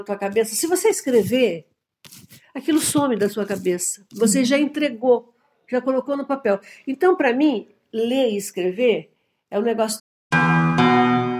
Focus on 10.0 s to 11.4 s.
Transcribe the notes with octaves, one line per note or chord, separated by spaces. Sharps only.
E2
B2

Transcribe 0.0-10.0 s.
tua cabeça. Se você escrever, aquilo some da sua cabeça. Você já entregou já colocou no papel. Então, para mim, ler e escrever é um negócio